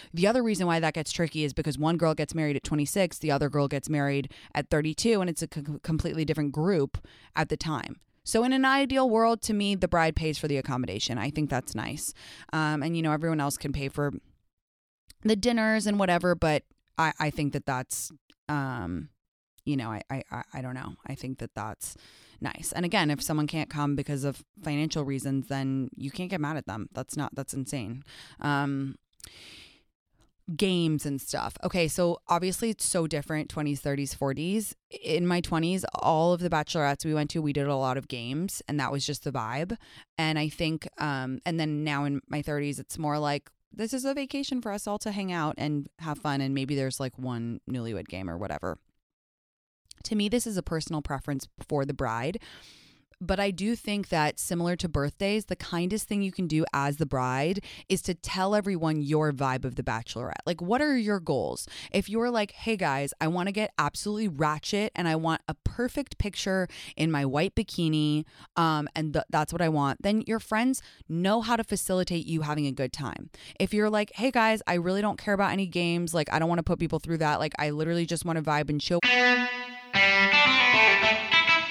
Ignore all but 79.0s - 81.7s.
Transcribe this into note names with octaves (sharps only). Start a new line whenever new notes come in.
B3
G3
D4
C4
B3
A3
G3
A3
E4
E4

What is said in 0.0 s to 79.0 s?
the other reason why that gets tricky is because one girl gets married at 26 the other girl gets married at 32 and it's a c- completely different group at the time so, in an ideal world, to me, the bride pays for the accommodation. I think that's nice. Um, and, you know, everyone else can pay for the dinners and whatever, but I, I think that that's, um, you know, I, I, I don't know. I think that that's nice. And again, if someone can't come because of financial reasons, then you can't get mad at them. That's not, that's insane. Um, games and stuff. Okay, so obviously it's so different 20s, 30s, 40s. In my 20s, all of the bachelorettes we went to, we did a lot of games and that was just the vibe. And I think um and then now in my 30s it's more like this is a vacation for us all to hang out and have fun and maybe there's like one newlywed game or whatever. To me this is a personal preference for the bride but I do think that similar to birthdays, the kindest thing you can do as the bride is to tell everyone your vibe of the bachelorette. Like, what are your goals? If you're like, hey guys, I want to get absolutely ratchet and I want a perfect picture in my white bikini, um, and th- that's what I want, then your friends know how to facilitate you having a good time. If you're like, hey guys, I really don't care about any games, like, I don't want to put people through that, like, I literally just want to vibe and chill